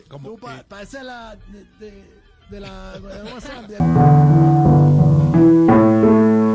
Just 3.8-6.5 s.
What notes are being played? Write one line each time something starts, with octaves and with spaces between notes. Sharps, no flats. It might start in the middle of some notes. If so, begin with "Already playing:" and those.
Already playing: E2
D3
E3
G1
E2
E3
A2
A3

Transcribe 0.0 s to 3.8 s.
como Tú pa- eh, parece la de, de, de la de